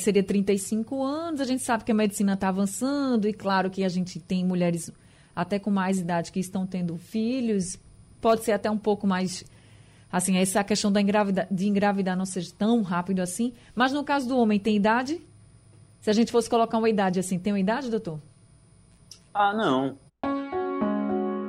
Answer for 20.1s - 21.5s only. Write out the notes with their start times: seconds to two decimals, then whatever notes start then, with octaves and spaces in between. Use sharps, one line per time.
20.23 C#4
20.52 F#4
20.81 G#3
21.09 F#4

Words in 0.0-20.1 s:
seria 35 anos. A gente sabe que a medicina está avançando e, claro, que a gente tem mulheres até com mais idade que estão tendo filhos. Pode ser até um pouco mais. Assim, essa questão da engravida, de engravidar não seja tão rápido assim. Mas no caso do homem, tem idade? Se a gente fosse colocar uma idade assim, tem uma idade, doutor? Ah, não,